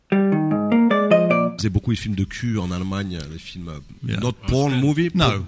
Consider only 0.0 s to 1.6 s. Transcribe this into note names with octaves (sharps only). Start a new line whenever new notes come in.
G3
D#3
G#2
A#3
G#3 D5
F3 D#5
A#2 D5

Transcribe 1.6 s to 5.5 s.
faisait beaucoup de films de cul en Allemagne, les films euh, Yeah. not porn movie, No.